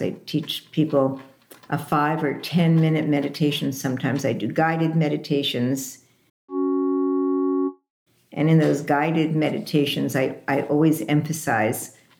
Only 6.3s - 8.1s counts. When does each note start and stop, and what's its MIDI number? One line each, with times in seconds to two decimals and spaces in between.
6.51 7.67 61
6.51 7.67 66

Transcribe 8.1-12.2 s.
and in those guided meditations, I, I always emphasize